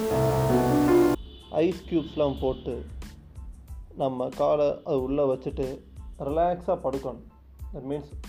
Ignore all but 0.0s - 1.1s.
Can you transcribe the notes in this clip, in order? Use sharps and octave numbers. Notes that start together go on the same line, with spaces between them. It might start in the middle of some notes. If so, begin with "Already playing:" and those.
Already playing: A3
C2
C2
B2
D4
F4